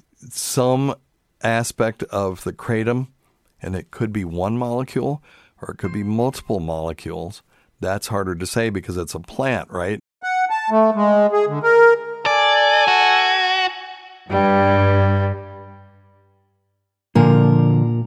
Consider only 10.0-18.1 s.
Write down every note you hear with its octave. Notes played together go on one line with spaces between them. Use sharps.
F#5
A5
A3
G#3
G#4
D3
A#4
A4 D5 G#5
F#4
G2 G3
A#2 D3 F3 A#4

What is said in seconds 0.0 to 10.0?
some aspect of the kratom, and it could be one molecule or it could be multiple molecules. That's harder to say because it's a plant, right?